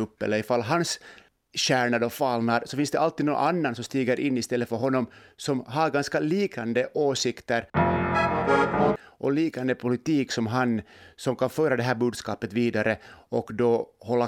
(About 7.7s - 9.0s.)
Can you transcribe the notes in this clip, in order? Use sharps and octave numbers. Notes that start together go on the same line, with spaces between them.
F1 B1 F2
E5 G#5
D#3
C#4 G#4 A#4
C2 F2 D3 G#3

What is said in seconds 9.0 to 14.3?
och liknande politik som han, som kan föra det här budskapet vidare och då hålla